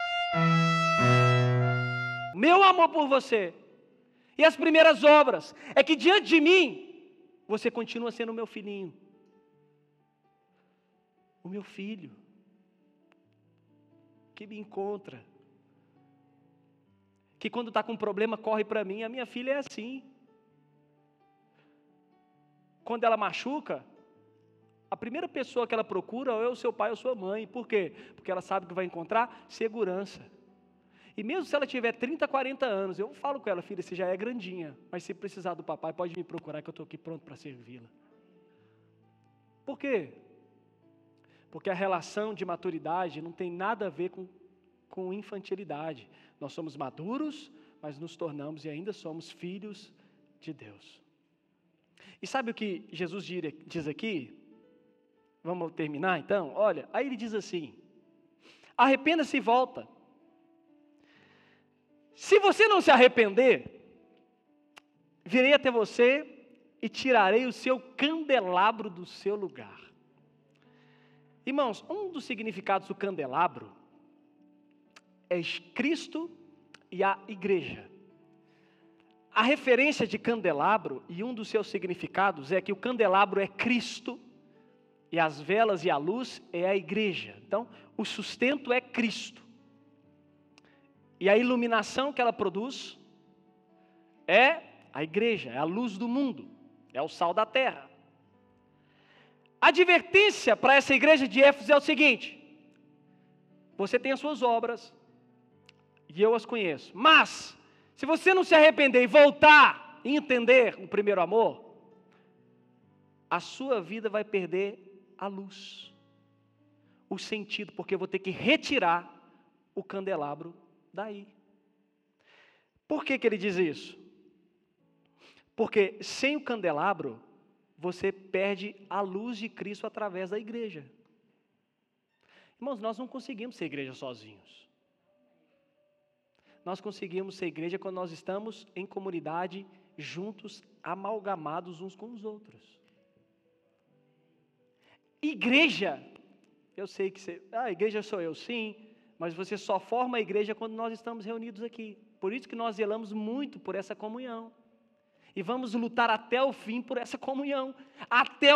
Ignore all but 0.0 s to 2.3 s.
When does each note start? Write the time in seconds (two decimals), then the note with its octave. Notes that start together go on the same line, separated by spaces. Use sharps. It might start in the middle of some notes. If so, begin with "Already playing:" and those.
Already playing: F5
0.33 E3 E5
0.97 B2
1.62 F5